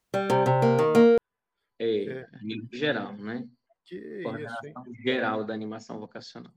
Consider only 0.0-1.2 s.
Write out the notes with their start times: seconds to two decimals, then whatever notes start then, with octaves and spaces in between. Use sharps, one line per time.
0.14 G3
0.30 C3
0.46 C3
0.62 A#3
0.79 D#3
0.95 A#3